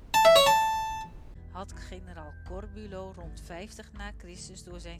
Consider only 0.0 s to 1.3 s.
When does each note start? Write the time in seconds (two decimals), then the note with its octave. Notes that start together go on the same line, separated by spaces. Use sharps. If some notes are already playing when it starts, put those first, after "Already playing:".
0.14 A5
0.25 E5
0.36 C#5
0.46 A5